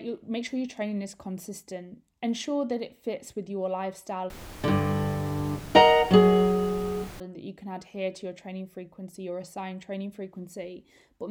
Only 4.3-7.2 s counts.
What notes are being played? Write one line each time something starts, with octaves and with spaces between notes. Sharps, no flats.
G2 D3
A#4 D#5 F#5 A#5
F#3 G#4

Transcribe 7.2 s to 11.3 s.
and that you can adhere to your training frequency or assigned training frequency. But